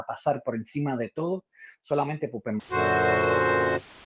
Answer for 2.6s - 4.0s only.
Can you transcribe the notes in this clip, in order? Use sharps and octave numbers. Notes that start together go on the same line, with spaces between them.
F#2 A#2 D3 F#4 C5